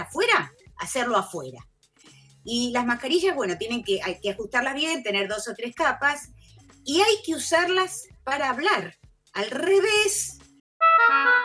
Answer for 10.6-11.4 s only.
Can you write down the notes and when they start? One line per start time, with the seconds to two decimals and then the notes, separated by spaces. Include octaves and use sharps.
10.81 E5
10.98 A#4
11.10 C#4
11.25 B4